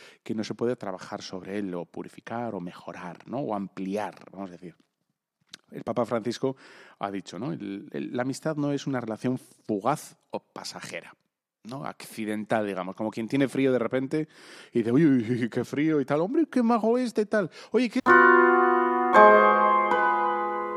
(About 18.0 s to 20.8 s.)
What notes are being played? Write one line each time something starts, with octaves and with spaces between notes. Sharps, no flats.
B3 F4 F#4
G#3 C5 C#6
B4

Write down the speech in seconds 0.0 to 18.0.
que no se puede trabajar sobre él o purificar o mejorar, ¿no? O ampliar, vamos a decir. El Papa Francisco ha dicho, ¿no? la amistad no es una relación fugaz o pasajera. ¿no? accidental, digamos, como quien tiene frío de repente y dice, uy, qué frío y tal, hombre, qué mago es de tal, oye, ¿qué